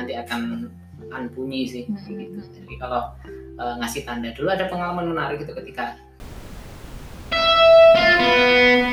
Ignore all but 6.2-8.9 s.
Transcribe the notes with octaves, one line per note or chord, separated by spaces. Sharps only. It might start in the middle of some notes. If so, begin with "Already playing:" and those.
E5
F4
B3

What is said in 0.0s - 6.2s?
nanti akan akan bunyi sih Hmm. gitu. jadi kalau eh, ngasih tanda dulu ada pengalaman menarik gitu ketika